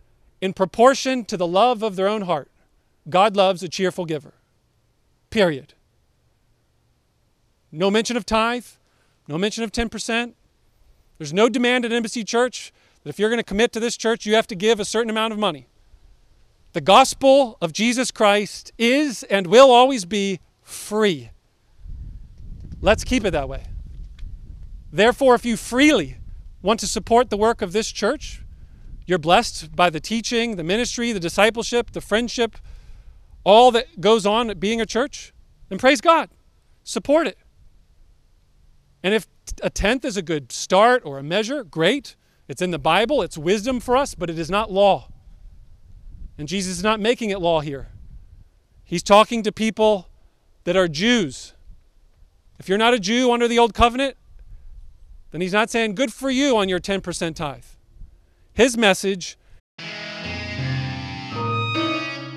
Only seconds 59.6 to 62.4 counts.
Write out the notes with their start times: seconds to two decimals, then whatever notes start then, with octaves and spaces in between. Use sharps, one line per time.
59.79 E3 G#3
60.24 F2 A#2 G#3
60.59 G2 C3
61.32 A2 A#4 D#6
61.75 C#4 D#4 E4 D5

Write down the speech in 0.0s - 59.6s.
in proportion to the love of their own heart. God loves a cheerful giver. Period. No mention of tithe, no mention of 10%. There's no demand at Embassy Church that if you're going to commit to this church, you have to give a certain amount of money. The gospel of Jesus Christ is and will always be free. Let's keep it that way. Therefore, if you freely want to support the work of this church, you're blessed by the teaching, the ministry, the discipleship, the friendship, all that goes on at being a church, then praise God. Support it. And if a tenth is a good start or a measure, great. It's in the Bible, it's wisdom for us, but it is not law. And Jesus is not making it law here. He's talking to people that are Jews. If you're not a Jew under the old covenant, then he's not saying good for you on your 10% tithe. His message